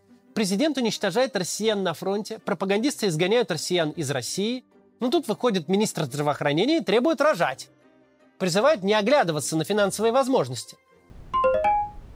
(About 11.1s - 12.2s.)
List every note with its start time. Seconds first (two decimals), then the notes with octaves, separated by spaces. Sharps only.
11.34 C6
11.44 C5
11.54 D#5
11.64 G#5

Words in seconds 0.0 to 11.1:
Президент уничтожает россиян на фронте, пропагандисты изгоняют россиян из России. Но тут выходит министр здравоохранения и требует рожать. Призывает не оглядываться на финансовые возможности.